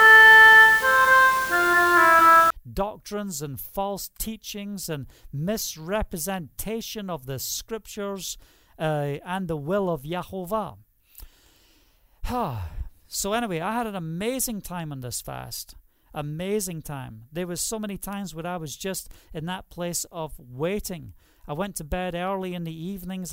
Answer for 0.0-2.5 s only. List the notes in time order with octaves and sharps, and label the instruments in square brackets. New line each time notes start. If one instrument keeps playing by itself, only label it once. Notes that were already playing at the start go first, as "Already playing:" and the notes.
Already playing: [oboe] A4
C5
C5
F4
F4
E4
E4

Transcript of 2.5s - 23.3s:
doctrines and false teachings and misrepresentation of the scriptures uh, and the will of Yahovah. so, anyway, I had an amazing time on this fast amazing time. There was so many times where I was just in that place of waiting. I went to bed early in the evenings.